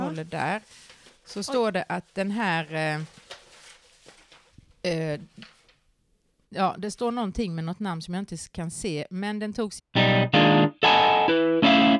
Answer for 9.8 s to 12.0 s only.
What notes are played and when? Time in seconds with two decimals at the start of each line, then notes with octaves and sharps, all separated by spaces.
9.95 B1 G3 D#4
10.34 D#3 G#3 A#3 D4 F4
10.83 A4 D#5 F#5 G#5 A5 B5
11.28 E4 B4
11.62 A3 C#4 E4 D5 E5 F5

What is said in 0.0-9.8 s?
håller där. Så står det att den här... Eh, eh, ja, det står någonting med något namn som jag inte kan se, men den togs